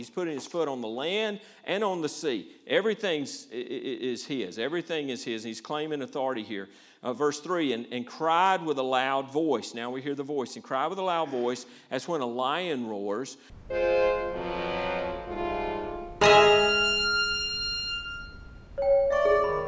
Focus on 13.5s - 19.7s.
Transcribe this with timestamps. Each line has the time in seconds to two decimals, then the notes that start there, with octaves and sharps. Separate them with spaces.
13.71 G#3 F4 C5
14.32 F2 B2 F3 F#3
15.28 G#2 G3 A3 F4
16.21 G#3 G#4 D#5 E5 F6
18.78 C#5 G5
19.10 D5 E5 C#6
19.25 G#4
19.44 D#3 B5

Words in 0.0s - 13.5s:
He's putting his foot on the land and on the sea. Everything is his. Everything is his. He's claiming authority here. Uh, verse 3 and, and cried with a loud voice. Now we hear the voice. And cried with a loud voice as when a lion roars.